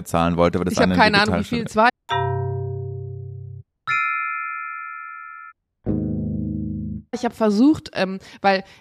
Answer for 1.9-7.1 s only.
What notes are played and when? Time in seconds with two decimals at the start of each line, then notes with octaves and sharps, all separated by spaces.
2.09 G2 C3 G4 F5 A#5
3.87 E6 F6 A6 C7 D7 D#7
5.86 D#2 G#2 B2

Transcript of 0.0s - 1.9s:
zahlen wollte. Weil das Ich habe eine keine Ahnung, wie viel es war.